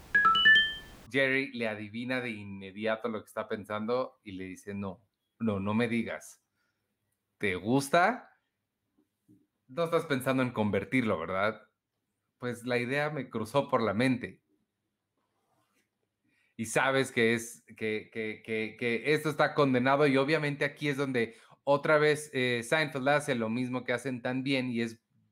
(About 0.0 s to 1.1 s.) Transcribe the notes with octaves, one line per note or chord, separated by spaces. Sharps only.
G#6
E6
F#7
A6
G7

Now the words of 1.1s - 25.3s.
Jerry le adivina de inmediato lo que está pensando y le dice: No, no, no me digas. ¿Te gusta? No estás pensando en convertirlo, ¿verdad? Pues la idea me cruzó por la mente. Y sabes que es que, que, que, que esto está condenado, y obviamente aquí es donde otra vez eh, Seinfeld hace lo mismo que hacen tan bien y es